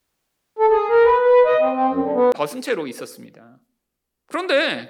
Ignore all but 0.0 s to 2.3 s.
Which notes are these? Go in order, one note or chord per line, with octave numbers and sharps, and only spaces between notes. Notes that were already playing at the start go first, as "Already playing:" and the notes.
A4
G#4
A#4
B4
B4
D#5
C4
C4
F#2
D3
B3